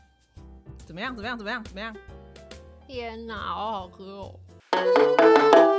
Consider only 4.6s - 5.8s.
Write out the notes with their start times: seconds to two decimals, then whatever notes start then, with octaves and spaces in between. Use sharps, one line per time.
4.73 F#3
4.84 B4
4.96 D3
5.19 E3 A4
5.36 D3
5.52 E3 G4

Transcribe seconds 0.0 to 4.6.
怎么样？怎么样？怎么样？怎么样？天哪，好好喝哦！